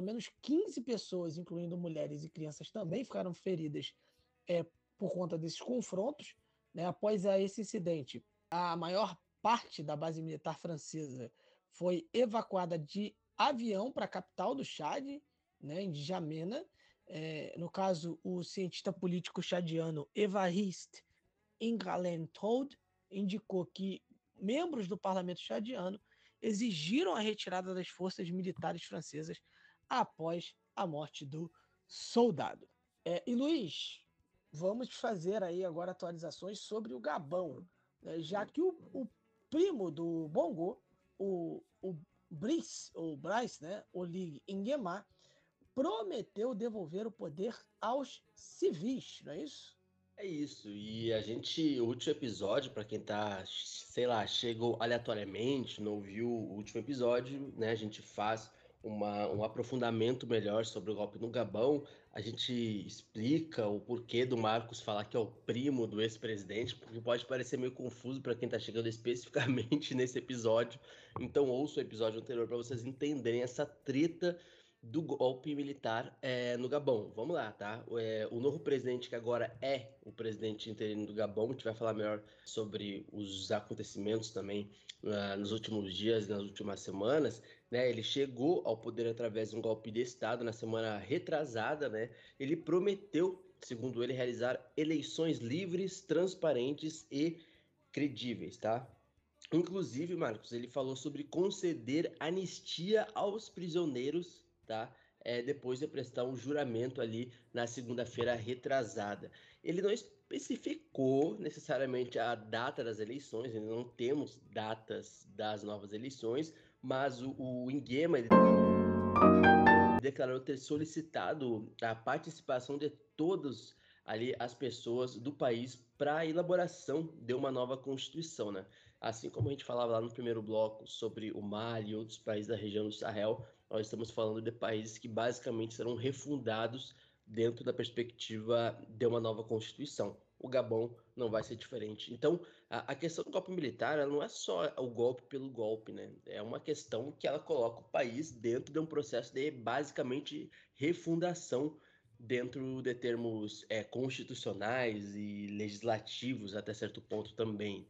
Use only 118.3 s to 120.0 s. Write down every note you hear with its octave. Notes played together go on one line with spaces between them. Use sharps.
F#1 F#2 F#3 A3 C5 C6
D6
F#2 F#3 A#3 D#4 D#5 D#6
G5 G6
A5 A6